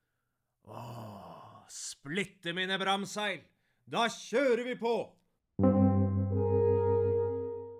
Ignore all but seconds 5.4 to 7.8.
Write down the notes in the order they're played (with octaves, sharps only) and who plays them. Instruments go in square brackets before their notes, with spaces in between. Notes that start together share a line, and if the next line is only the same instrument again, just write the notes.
[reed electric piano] G2 C4
[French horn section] G#4 A#4